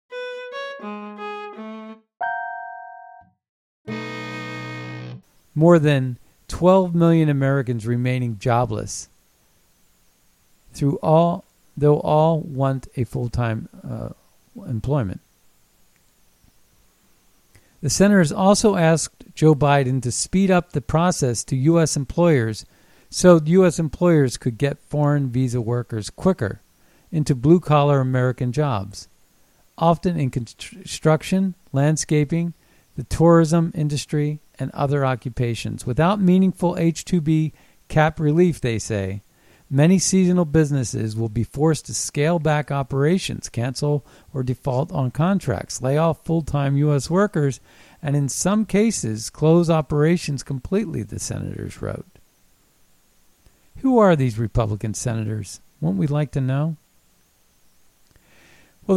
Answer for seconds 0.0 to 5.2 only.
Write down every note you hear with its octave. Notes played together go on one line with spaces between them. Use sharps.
B4
C#5
G#3
G#4
A3
F5 F#5 A#5 G6
B1 A3 D#4 B4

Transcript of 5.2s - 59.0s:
more than 12 million Americans remaining jobless through all though all want a full-time uh, employment. The senators also asked Joe Biden to speed up the process to U.S. employers so U.S. employers could get foreign visa workers quicker into blue collar American jobs, often in construction, landscaping, the tourism industry, and other occupations. Without meaningful H 2B cap relief, they say, many seasonal businesses will be forced to scale back operations, cancel or default on contracts, lay off full time U.S. workers, and in some cases close operations completely, the senators wrote. Who are these Republican senators? Won't we like to know? Well,